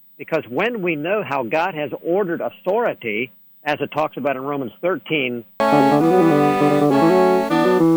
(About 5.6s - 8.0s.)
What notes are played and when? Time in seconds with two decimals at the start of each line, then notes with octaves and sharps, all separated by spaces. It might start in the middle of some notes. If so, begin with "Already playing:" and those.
Already playing: A3 C#4
5.72 D3
5.81 C#3
5.91 D3
6.01 E3 G3 B3
6.11 F#3
6.21 E3
6.31 D3
6.60 D3
6.70 D3
6.81 D3
6.91 C#3 A3 C#4
7.01 E3
7.10 F#3
7.50 E3 B3 D4
7.65 F#3
7.80 E3